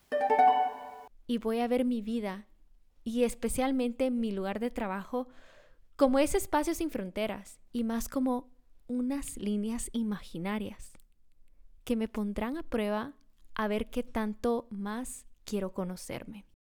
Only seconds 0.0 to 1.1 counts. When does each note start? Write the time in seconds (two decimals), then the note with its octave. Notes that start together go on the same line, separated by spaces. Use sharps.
0.12 D5
0.21 G5
0.30 A4
0.39 F#5
0.48 B5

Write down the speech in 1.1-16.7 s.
y voy a ver mi vida y especialmente mi lugar de trabajo como ese espacio sin fronteras y más como unas líneas imaginarias que me pondrán a prueba a ver qué tanto más quiero conocerme.